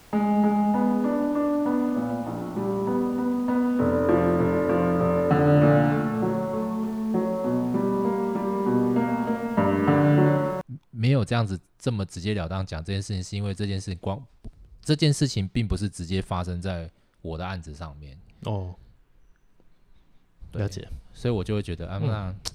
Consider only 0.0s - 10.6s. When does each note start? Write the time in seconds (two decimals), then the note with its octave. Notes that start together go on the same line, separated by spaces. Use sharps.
0.13 G#3
0.44 G#3
0.74 B3
1.04 D4
1.35 D4
1.66 B3
1.96 A#2
2.27 A#1
2.56 G3
2.87 B3
3.18 B3
3.48 B3
3.79 F1
4.09 F3
4.39 F1
4.69 F3
5.00 F1
5.31 D3
5.61 A#2
5.91 A3
6.22 F#3
6.53 A3
6.83 A3
7.14 F#3
7.44 B2
7.74 G3
8.05 A#3
8.35 G3
8.66 B2
8.96 A#3
9.27 A#3
9.57 G2
9.87 D3
10.17 F#3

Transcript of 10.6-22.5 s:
没有这样子这么直截了当讲这件事情，是因为这件事情光。这件事情并不是直接发生在我的案子上面哦，了解，所以我就会觉得啊，那